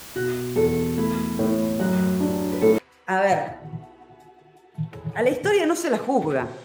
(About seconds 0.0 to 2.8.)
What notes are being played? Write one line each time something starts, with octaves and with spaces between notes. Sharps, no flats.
B2 F#4
E2 A4
A3 E4
A2
F#2 F#4
D4
B4
A2 A4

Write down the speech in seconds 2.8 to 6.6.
A ver, a la historia no se la juzga,